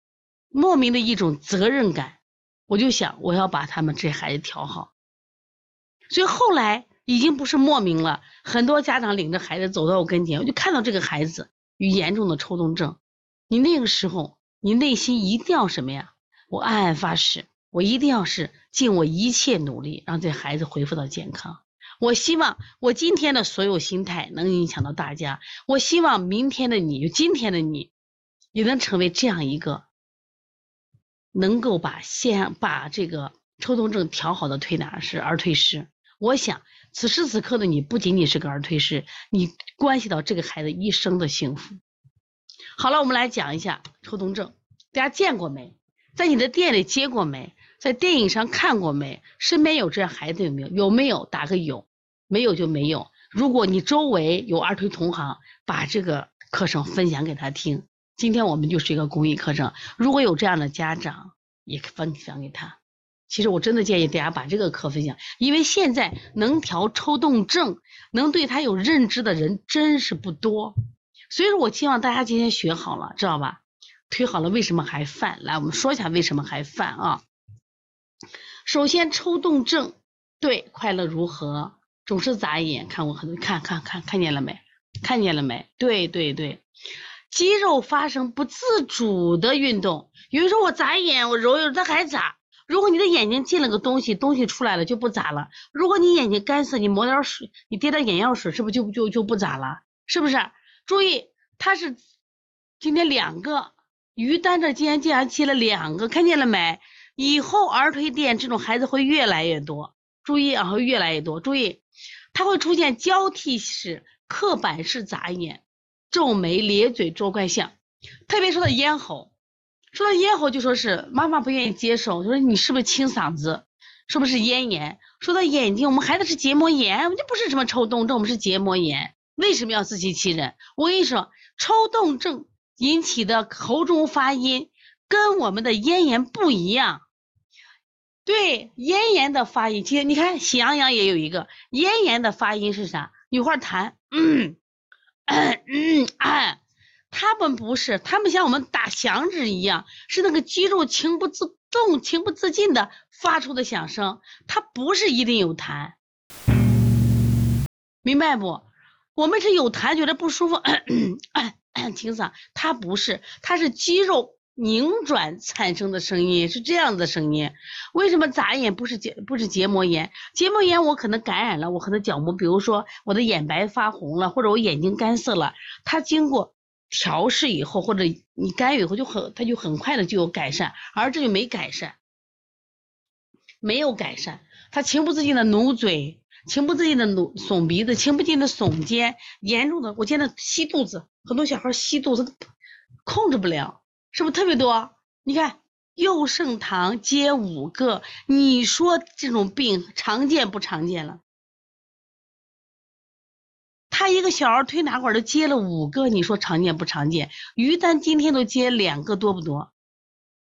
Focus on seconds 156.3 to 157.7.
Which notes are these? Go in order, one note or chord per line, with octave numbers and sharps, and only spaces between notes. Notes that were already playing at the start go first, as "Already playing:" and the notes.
C#2 A#2 C#3 G3